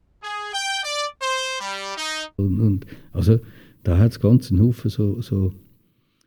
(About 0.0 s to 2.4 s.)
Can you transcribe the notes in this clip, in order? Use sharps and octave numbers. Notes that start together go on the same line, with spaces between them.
G#4
G5
D5
C5
G3
D#4